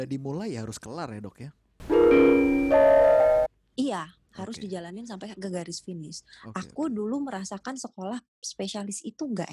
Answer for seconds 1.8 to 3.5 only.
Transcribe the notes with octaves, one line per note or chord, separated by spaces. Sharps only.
D#4 F4 G#4 A#4 B4
C#4 D7
C#5 D#5 E5 A5
B4 D#5
G5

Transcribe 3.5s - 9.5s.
Iya, harus okay. dijalanin sampai ke garis finish. Okay, Aku okay. dulu merasakan sekolah spesialis itu nggak